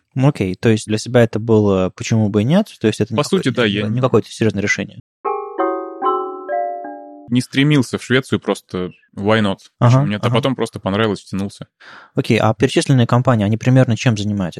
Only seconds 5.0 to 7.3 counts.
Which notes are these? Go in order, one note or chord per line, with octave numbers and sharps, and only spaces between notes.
G4 G#4 A#4 G5 G#5
E4 F#4 G4 C#5 F#5 D#6
C#4 D4 F#4 G#4 C6 E6
D5 F5
D4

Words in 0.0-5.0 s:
Окей, то есть для себя это было почему бы и нет? То есть это По сути, да, я не какое-то серьезное решение.